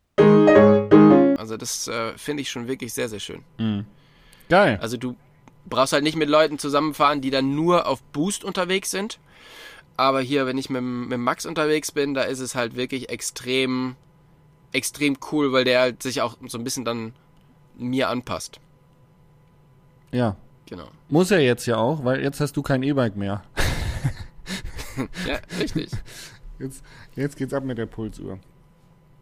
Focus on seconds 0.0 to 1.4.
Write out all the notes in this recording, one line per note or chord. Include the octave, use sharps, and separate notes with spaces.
D#3 G#3 D#4 G#4
D#5
G#2 G#4 C#5
D#3 G#3 D#4 G#4
C#4 F4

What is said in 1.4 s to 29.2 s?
Also das äh, finde ich schon wirklich sehr, sehr schön. Geil. Also du brauchst halt nicht mit Leuten zusammenfahren, die dann nur auf Boost unterwegs sind. Aber hier, wenn ich mit, mit Max unterwegs bin, da ist es halt wirklich extrem, extrem cool, weil der halt sich auch so ein bisschen dann mir anpasst. Ja. Genau. Muss er jetzt ja auch, weil jetzt hast du kein E-Bike mehr. Ja, richtig. Jetzt, jetzt geht's ab mit der Pulsuhr.